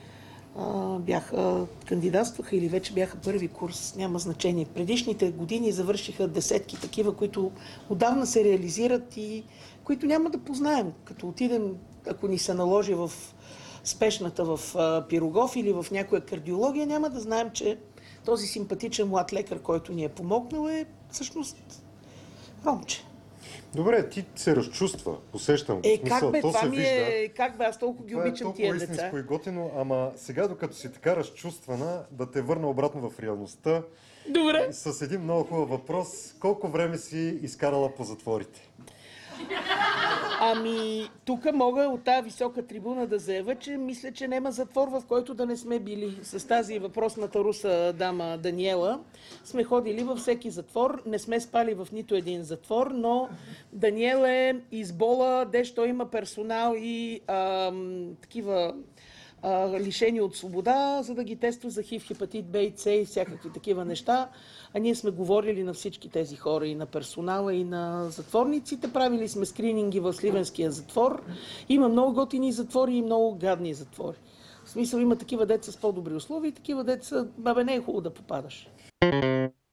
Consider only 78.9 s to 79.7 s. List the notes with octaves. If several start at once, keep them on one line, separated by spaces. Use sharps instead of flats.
F3
C#3
C3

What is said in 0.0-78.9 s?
а, бяха, кандидатстваха или вече бяха първи курс, няма значение. Предишните години завършиха десетки такива, които отдавна се реализират и които няма да познаем. Като отидем, ако ни се наложи в спешната в Пирогов или в някоя кардиология, няма да знаем, че този симпатичен млад лекар, който ни е помогнал, е всъщност ромче. Добре, ти се разчувства, усещам. Е, смисъл, как бе, то това се ми вижда. е, как бе, аз толкова ги Това е обичам толкова тия деца. и готино, ама сега докато си така разчувствана, да те върна обратно в реалността, Добре. с един много хубав въпрос. Колко време си изкарала по затворите? Ами, тук мога от тази висока трибуна да заявя, че мисля, че няма затвор, в който да не сме били. С тази въпросната руса дама Даниела сме ходили във всеки затвор. Не сме спали в нито един затвор, но Даниел е избола, дещо има персонал и ам, такива а, лишени от свобода, за да ги тества за хив, хепатит Б и С и всякакви такива неща. А ние сме говорили на всички тези хора и на персонала, и на затворниците. Правили сме скрининги в Сливенския затвор. Има много готини затвори и много гадни затвори. В смисъл има такива деца с по-добри условия и такива деца, бабе, не е хубаво да попадаш.